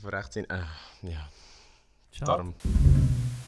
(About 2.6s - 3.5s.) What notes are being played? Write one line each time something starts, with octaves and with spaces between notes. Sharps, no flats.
G#2
C#3
F2
B2